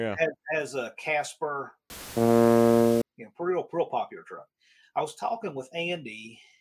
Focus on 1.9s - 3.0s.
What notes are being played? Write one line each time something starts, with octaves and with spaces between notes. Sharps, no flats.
A#2